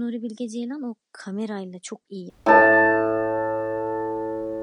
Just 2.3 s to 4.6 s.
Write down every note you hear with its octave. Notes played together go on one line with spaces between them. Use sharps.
A2 A5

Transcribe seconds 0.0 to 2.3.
Nuri Bilge Ceylan o kamerayla çok iyi